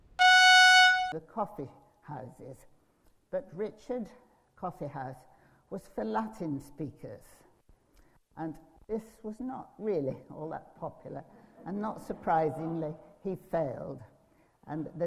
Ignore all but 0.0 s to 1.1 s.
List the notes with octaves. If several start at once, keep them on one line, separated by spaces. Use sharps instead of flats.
F#5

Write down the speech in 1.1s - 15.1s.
the coffee houses. But Richard coffee house was for Latin speakers. And this was not really all that popular. And not surprisingly, he failed. And the